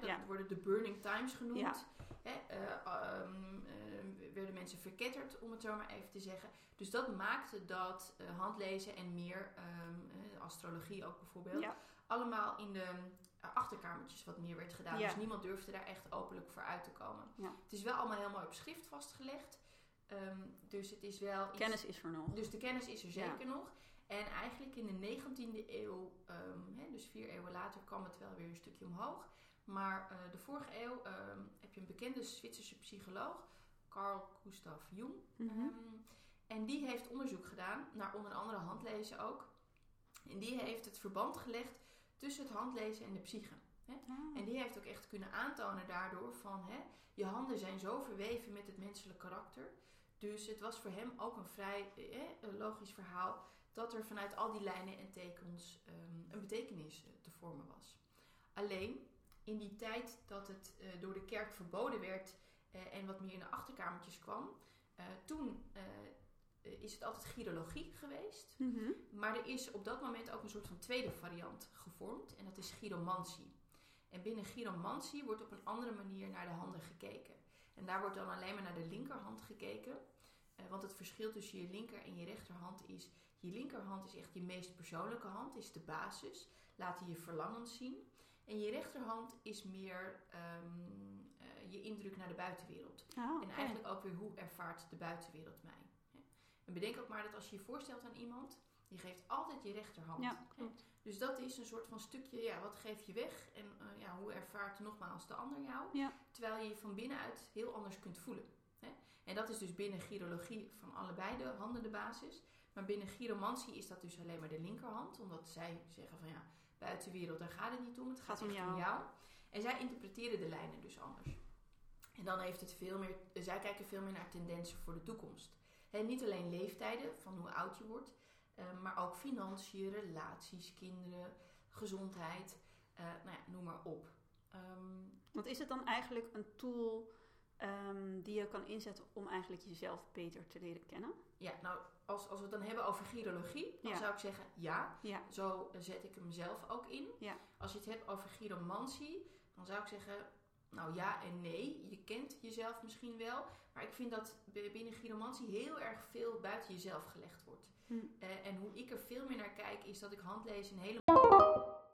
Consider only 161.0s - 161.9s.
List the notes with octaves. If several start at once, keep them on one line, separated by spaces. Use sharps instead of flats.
E4
C5
A#4
G4
D#5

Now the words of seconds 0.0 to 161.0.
Dat Ja. worden de Burning Times genoemd. Ja. Hè, eh, ehm, eh, werden mensen verketterd, om het zo maar even te zeggen. Dus dat maakte dat handlezen en meer, ehm, eh, astrologie ook bijvoorbeeld, allemaal in de achterkamertjes wat meer werd gedaan. Ja. Dus niemand durfde daar echt openlijk voor uit te komen. Ja. Het is wel allemaal helemaal op schrift vastgelegd. Ehm, dus het is wel iets- Kennis is er nog. dus de kennis is er zeker nog. En eigenlijk in de 19e eeuw, ehm, hè, dus vier eeuwen later, kwam het wel weer een stukje omhoog. Maar eh, de vorige eeuw ehm, heb je een bekende Zwitserse psycholoog, Carl Gustav Jung. Mhm. Ehm, en die heeft onderzoek gedaan naar onder andere handlezen ook. En die heeft het verband gelegd tussen het handlezen en de psyche. Ah. En die heeft ook echt kunnen aantonen daardoor van hè, je handen zijn zo verweven met het menselijk karakter. Dus het was voor hem ook een vrij eh, logisch verhaal dat er vanuit al die lijnen en tekens ehm, een betekenis eh, te vormen was. Alleen in die tijd dat het eh, door de kerk verboden werd eh, en wat meer in de achterkamertjes kwam, toen is het altijd chirologie geweest. Mhm. Maar er is op dat moment ook een soort van tweede variant gevormd en dat is chiromantie. En binnen chiromantie wordt op een andere manier naar de handen gekeken. En daar wordt dan alleen maar naar de linkerhand gekeken. Want het verschil tussen je linker en je rechterhand is... Je linkerhand is echt je meest persoonlijke hand, is de basis. Laat je je verlangens zien. En je rechterhand is meer ehm, eh, je indruk naar de buitenwereld. Ah, En eigenlijk ook weer hoe ervaart de buitenwereld mij. Hè? En bedenk ook maar dat als je je voorstelt aan iemand, je geeft altijd je rechterhand. Ja, klopt. Dus dat is een soort van stukje, ja, wat geef je weg en eh, ja, hoe ervaart nogmaals de ander jou. Ja. Terwijl je je van binnenuit heel anders kunt voelen. Hè? En dat is dus binnen chirologie van allebei de handen de basis. Maar binnen chiromantie is dat dus alleen maar de linkerhand. Omdat zij zeggen van ja, buitenwereld, daar gaat het niet om. Het gaat, Gaat om echt om jou. En zij interpreteren de lijnen dus anders. En dan heeft het veel meer, zij kijken veel meer naar tendensen voor de toekomst. Hè, niet alleen leeftijden, van hoe oud je wordt, eh, maar ook financiën, relaties, kinderen, gezondheid, eh, nou ja, noem maar op. Ehm, Want is het dan eigenlijk een tool ehm, die je kan inzetten om eigenlijk jezelf beter te leren kennen? Ja, nou, als, als we het dan hebben over girologie, dan Ja. zou ik zeggen ja. Ja. Zo zet ik hem zelf ook in. Ja. Als je het hebt over gyromantie, dan zou ik zeggen, nou ja en nee. Je kent jezelf misschien wel, maar ik vind dat binnen gyromantie heel erg veel buiten jezelf gelegd wordt. Hm. Eh, en hoe ik er veel meer naar kijk, is dat ik handlezen een hele